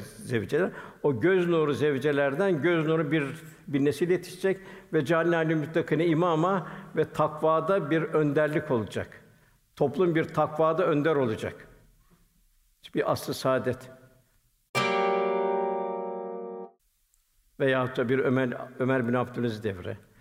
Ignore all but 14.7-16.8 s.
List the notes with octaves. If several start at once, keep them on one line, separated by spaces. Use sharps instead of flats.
F#3 G3 A#3 G4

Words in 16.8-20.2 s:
veya da bir Ömer Ömer bin Abdülaziz devri